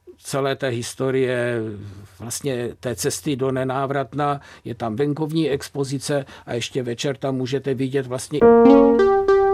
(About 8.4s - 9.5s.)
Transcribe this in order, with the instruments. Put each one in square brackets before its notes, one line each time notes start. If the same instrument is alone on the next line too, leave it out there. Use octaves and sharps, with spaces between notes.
[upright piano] A#3
[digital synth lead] C4
C#4
G4
G4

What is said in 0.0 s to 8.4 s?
celé té historie, vlastně té cesty do nenávratna, je tam venkovní expozice a ještě večer tam můžete vidět vlastně